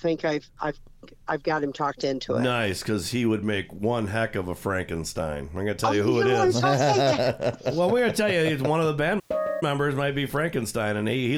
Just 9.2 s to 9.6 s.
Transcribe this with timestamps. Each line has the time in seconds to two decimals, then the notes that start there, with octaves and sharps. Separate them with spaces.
9.31 F#3 C#5 D#5
9.46 D5